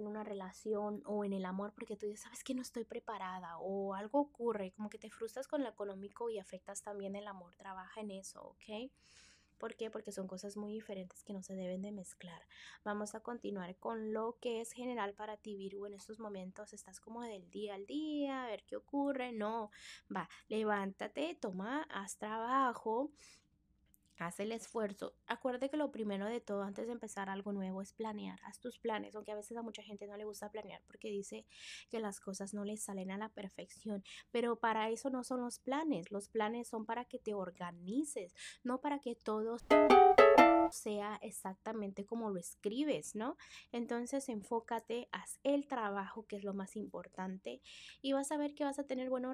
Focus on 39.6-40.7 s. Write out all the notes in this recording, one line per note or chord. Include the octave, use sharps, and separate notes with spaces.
D4 G#4 D#5 E5
G4 G#4 F#5
G#4 A4 C#5 E5
E4 D5 F5 A5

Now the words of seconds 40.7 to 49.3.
sea exactamente como lo escribes, ¿no? Entonces enfócate, haz el trabajo que es lo más importante y vas a ver que vas a tener buenos